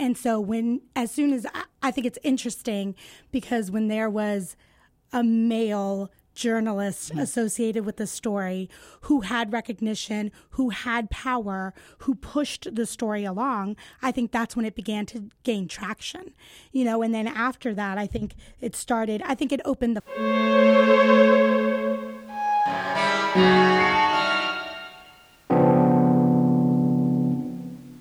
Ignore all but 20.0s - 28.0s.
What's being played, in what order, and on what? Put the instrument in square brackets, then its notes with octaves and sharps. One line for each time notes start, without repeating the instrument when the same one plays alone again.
[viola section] A3 C5 C#5
[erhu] G#5
[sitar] F#2 A2 C3
[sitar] G3 G#3 E4 [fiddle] D5 E5 [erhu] B5
[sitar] C#3 B3 [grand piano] F#3 F7 [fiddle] D#4 F#4 [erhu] G#5
[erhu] A5 [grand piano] C7 C#7
[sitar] G3 E4 [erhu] F6
[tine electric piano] C#3 F3 B3 C4 D4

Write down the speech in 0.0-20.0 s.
And so when, as soon as I, I think it's interesting because when there was a male journalist mm-hmm. associated with the story who had recognition, who had power, who pushed the story along, I think that's when it began to gain traction. You know, and then after that, I think it started, I think it opened the